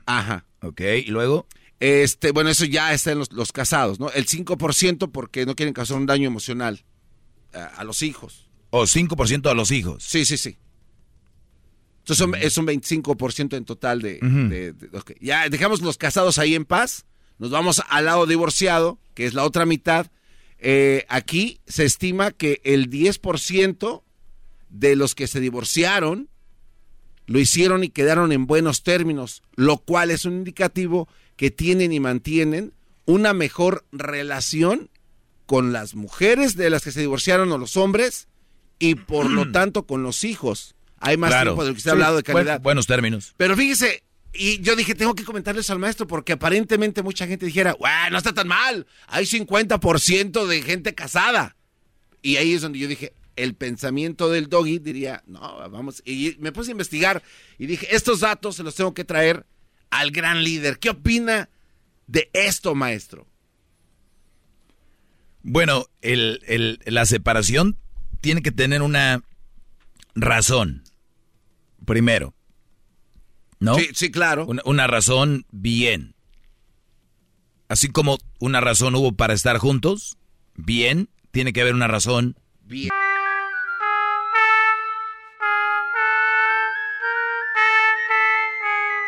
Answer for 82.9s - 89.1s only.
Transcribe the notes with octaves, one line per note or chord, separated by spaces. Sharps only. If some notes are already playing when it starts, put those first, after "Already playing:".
Already playing: G4
B6
G6
G#6
G6
F#6
F6
G#4 E6
A4
G#4 F6
A4 F#6
G6
G#6
A#4 G6
F#6
G6
A6
A4 A#6
A6
A6
A#6
A4 B6
C7
G#4 C#7
B6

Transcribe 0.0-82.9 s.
Ajá. Ok, y luego... Este, bueno, eso ya está en los, los casados, ¿no? El 5% porque no quieren causar un daño emocional a, a los hijos. O 5% a los hijos. Sí, sí, sí. Entonces son- es un 25% en total de... Ya dejamos los casados ahí en paz. Nos vamos al lado divorciado, que es la otra mitad. Eh, aquí se estima que el 10% de los que se divorciaron lo hicieron y quedaron en buenos términos, lo cual es un indicativo que tienen y mantienen una mejor relación con las mujeres de las que se divorciaron o los hombres y por lo tanto con los hijos. Hay más Claro. tiempo de lo que se ha hablado de buen- calidad. buenos términos. Pero fíjese, y yo dije, tengo que comentarles al maestro porque aparentemente mucha gente dijera, "Guau, no está tan mal, hay 50% de gente casada. Y ahí es donde yo dije, el pensamiento del doggy diría, no, vamos, y me puse a investigar y dije, estos datos se los tengo que traer al gran líder. ¿Qué opina de esto, maestro? Bueno, el, el- la separación tiene que tener una razón. Primero. ¿No? Sí, sí, claro. Una, una razón bien. Así como una razón hubo para estar juntos, bien, tiene que haber una razón Bien.